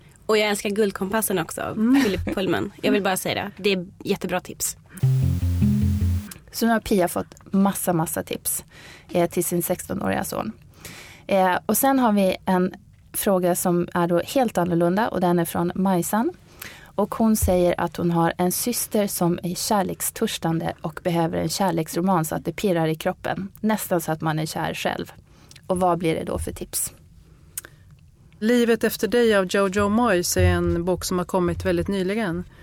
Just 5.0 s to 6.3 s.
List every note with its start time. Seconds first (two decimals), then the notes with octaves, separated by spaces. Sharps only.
5.03 C3
5.22 F2
5.42 F2
5.61 C3 G#3
5.81 F2
6.01 F2